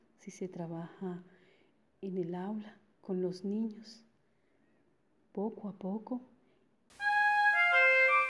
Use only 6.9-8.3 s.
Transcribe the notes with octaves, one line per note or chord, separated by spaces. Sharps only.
G#5
F5
C5
D6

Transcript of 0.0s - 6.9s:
si se trabaja en el aula con los niños. Poco a poco,